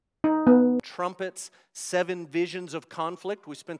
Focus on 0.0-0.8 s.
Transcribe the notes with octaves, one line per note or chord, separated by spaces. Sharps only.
D#4
B3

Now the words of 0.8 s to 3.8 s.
trumpets, seven visions of conflict. We spent